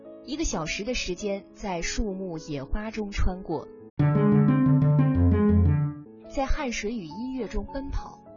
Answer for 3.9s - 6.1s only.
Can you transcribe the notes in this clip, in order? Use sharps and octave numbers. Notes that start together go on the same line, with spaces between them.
D3
G#3
D3
C4
D3
D3
C4
F2
G#3
F2
D3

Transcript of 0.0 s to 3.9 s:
一个小时的时间在树木野花中穿过，